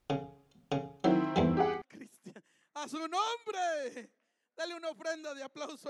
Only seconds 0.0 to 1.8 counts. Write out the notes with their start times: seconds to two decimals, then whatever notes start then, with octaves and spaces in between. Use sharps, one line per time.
0.10 C#3
0.72 C#3
1.04 D#3 F#3 C4 E4
1.36 E2 G2 G3
1.57 G4 G#4 F#5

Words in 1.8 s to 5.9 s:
cristiana. A su nombre. Dale una ofrenda de aplauso